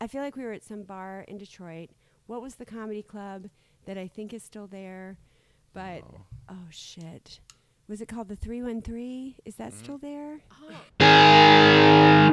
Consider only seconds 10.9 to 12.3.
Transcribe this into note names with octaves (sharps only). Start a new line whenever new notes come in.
D#3 G#4